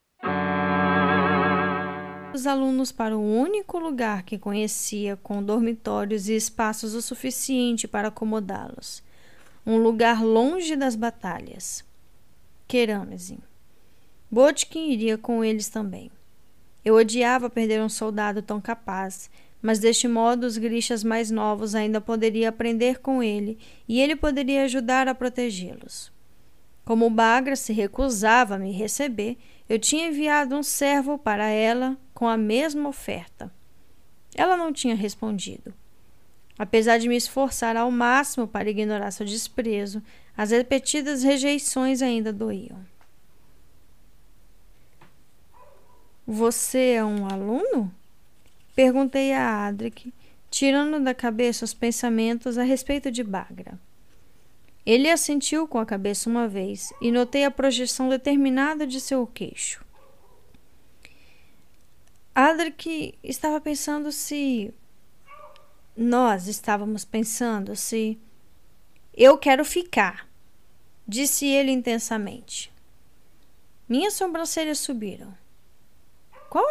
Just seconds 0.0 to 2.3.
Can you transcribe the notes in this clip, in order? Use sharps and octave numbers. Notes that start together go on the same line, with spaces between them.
F#2 D3 F#4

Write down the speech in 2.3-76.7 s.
os alunos para o único lugar que conhecia com dormitórios e espaços o suficiente para acomodá-los. Um lugar longe das batalhas. Keramezin. Botkin iria com eles também. Eu odiava perder um soldado tão capaz, mas deste modo os grixas mais novos ainda poderiam aprender com ele e ele poderia ajudar a protegê-los. Como Bagra se recusava a me receber, eu tinha enviado um servo para ela com a mesma oferta. Ela não tinha respondido. Apesar de me esforçar ao máximo para ignorar seu desprezo, as repetidas rejeições ainda doíam. Você é um aluno? Perguntei a Adric, tirando da cabeça os pensamentos a respeito de Bagra. Ele assentiu com a cabeça uma vez e notei a projeção determinada de seu queixo. Adric estava pensando se. Nós estávamos pensando se. Eu quero ficar, disse ele intensamente. Minhas sobrancelhas subiram. Qual